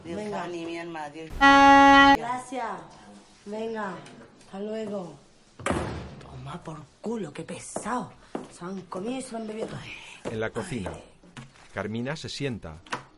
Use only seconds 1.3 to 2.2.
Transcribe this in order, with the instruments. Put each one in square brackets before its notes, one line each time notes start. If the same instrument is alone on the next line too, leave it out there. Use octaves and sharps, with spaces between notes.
[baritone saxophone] C#4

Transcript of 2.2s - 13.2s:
Gracias. Venga. Hasta luego. Toma por culo, qué pesado. Se han comido y se lo han bebido todo. En la cocina, Carmina se sienta.